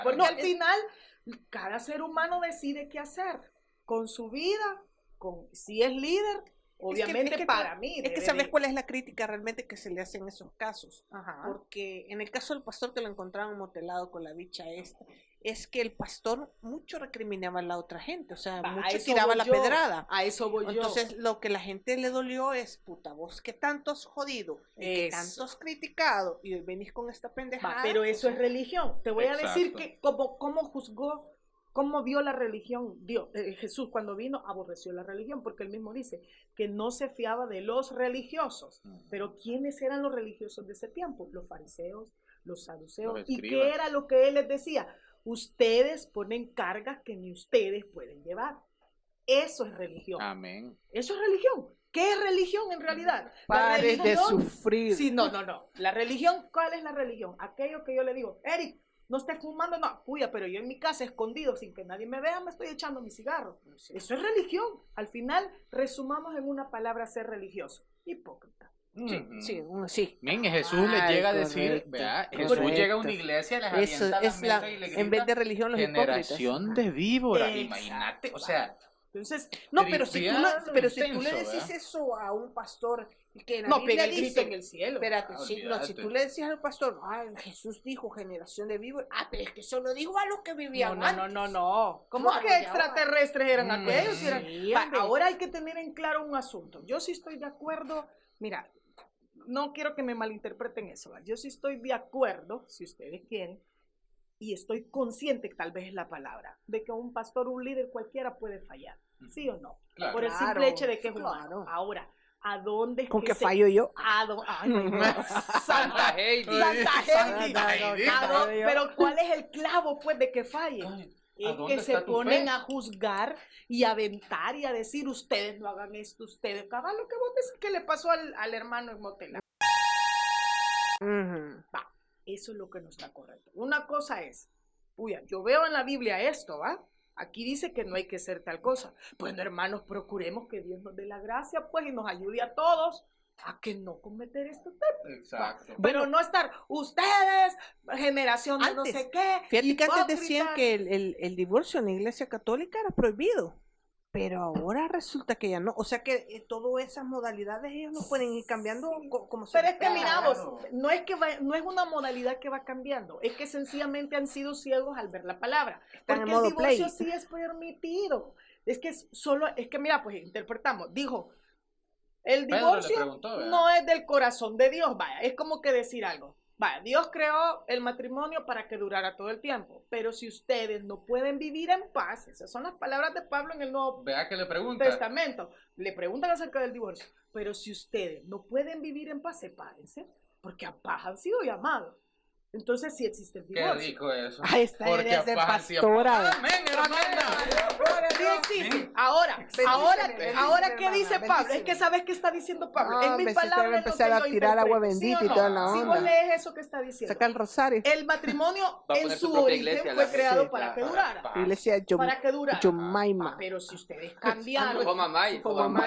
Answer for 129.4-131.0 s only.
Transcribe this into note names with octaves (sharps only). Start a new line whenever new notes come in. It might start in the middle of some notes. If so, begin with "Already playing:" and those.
G#5 A#5